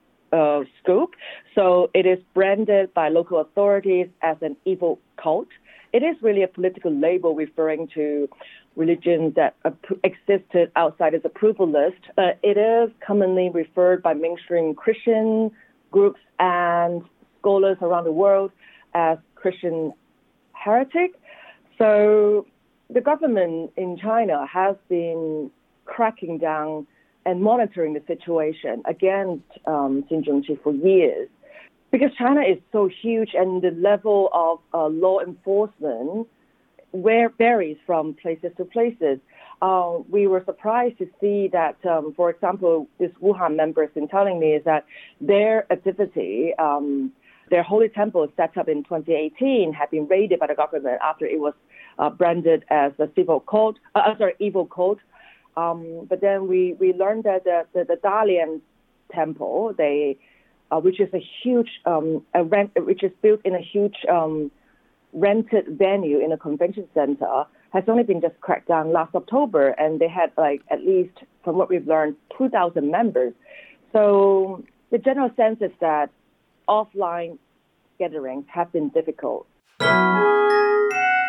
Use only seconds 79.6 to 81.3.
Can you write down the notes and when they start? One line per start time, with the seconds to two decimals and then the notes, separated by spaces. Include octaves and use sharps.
79.80 F#3 B3 C#4 E4 F6 B6 G7
80.15 G#4 G#5
80.50 A#6
80.91 F#5 C7 E7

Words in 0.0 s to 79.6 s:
uh, scope. So it is branded by local authorities as an evil cult. It is really a political label referring to religions that existed outside its approval list. But it is commonly referred by mainstream Christian groups and scholars around the world as Christian heretic. So the government in China has been cracking down and monitoring the situation against um, Shincheonji for years. Because China is so huge and the level of uh, law enforcement where varies from places to places. Uh, we were surprised to see that, um, for example, this Wuhan member has been telling me is that their activity, um, their holy temple set up in 2018 had been raided by the government after it was uh, branded as a civil code, uh, sorry, evil code. Um, but then we, we learned that the, the, the Dalian temple, they, uh, which is a huge, um, a which is built in a huge um, rented venue in a convention center has only been just cracked down last October, and they had like at least, from what we've learned, 2,000 members. So the general sense is that offline gatherings have been difficult.